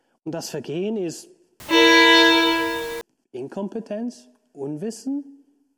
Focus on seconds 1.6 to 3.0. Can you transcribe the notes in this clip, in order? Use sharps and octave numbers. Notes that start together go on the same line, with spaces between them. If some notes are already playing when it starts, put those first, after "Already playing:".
E4 A#4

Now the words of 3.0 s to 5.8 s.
Inkompetenz, Unwissen,